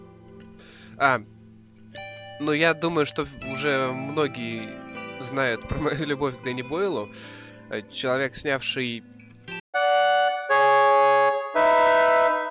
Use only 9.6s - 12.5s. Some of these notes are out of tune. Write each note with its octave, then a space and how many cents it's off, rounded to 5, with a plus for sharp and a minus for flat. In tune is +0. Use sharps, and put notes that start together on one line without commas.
D5 -20 F#5 +0
G#4 +0 C#5 +0
D#4 +0 B4 +10 E5 +0